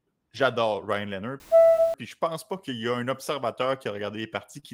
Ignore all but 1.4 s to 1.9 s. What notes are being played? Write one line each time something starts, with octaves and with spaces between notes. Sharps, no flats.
E5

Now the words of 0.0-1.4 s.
j'adore Ryan Leonard.